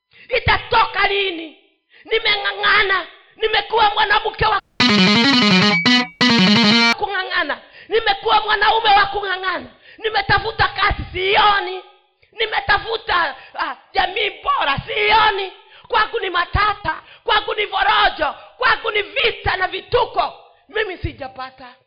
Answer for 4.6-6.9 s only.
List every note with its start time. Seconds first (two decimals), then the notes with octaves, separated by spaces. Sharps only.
4.81 B3
4.90 G#3
4.98 F#3
5.07 G#3
5.16 A#3
5.24 C#4
5.33 B3
5.42 G#3
5.51 F#3
5.62 G#3
5.86 B3
6.21 B3
6.30 A#3
6.39 F#3
6.47 G#3
6.56 A#3
6.64 G#3
6.72 A#3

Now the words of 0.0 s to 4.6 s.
Itatoka lini nimeng'ang'ana nimekuwa mwanamke wa